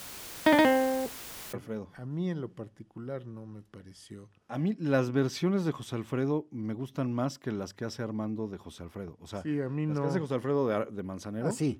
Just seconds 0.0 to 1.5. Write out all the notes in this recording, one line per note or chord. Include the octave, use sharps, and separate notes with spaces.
D#4
D4
D#4
C4